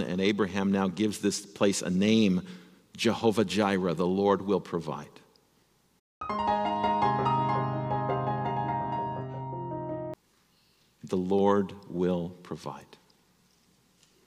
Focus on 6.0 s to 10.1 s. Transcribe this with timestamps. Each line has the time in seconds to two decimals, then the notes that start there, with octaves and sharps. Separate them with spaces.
6.21 D#6
6.29 G#3 C6
6.39 A#5
6.47 G#3 D#5 G#5
6.65 D#4 F5 A#5
6.83 G#3 F5 A#5
7.02 C3 G#5 C6
7.19 C3
7.25 A#5 D#6
7.37 D#4
7.49 G#5 C6
7.56 C3
7.73 D#4
7.91 C3 D#5 G#5
8.09 C3 C5 F5
8.27 G#3 D#5 G#5
8.38 G#5
8.45 C3 F5 A#5
8.56 G#5
8.63 D#4 F5 A#5
8.80 C3
8.92 F5 A#5
8.99 C3
9.16 C3
9.34 C3
9.52 F3
9.71 D#4
9.89 D#4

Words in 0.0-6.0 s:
And Abraham now gives this place a name Jehovah Jireh, the Lord will provide.